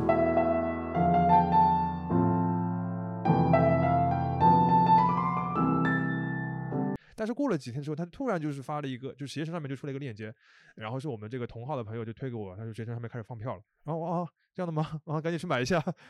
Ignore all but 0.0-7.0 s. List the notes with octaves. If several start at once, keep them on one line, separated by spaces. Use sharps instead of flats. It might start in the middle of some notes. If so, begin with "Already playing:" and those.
Already playing: E2 B2 A3 E4
E5
E5
E2 D3 F3 F5
F5
A5
G5
A5
A2 F3 C4 F4
F1 F2 C3 E3 A3 G5
E5
F5
G5
D2 C3 F3 B3 A5
A5
A5
B5
D6
C6
D6
C2 C3 E3 A3 E6
A6
D3 G3 C4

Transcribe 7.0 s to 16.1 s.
但是过了几天之后，他突然就是发了一个，就是携程上面就出了一个链接，然后是我们这个同号的朋友就推给我，他说携程上面开始放票了，然后啊这样的吗？啊赶紧去买一下，